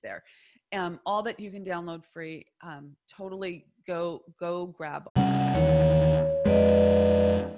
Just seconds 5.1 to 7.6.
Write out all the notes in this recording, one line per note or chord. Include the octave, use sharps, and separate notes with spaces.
C3 G3 C#4 F#5
D#2 D#3 E3 C#5
F2 G#3 B4 D5 D#5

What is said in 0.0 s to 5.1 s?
there. Um, all that you can download free. Um, totally go go grab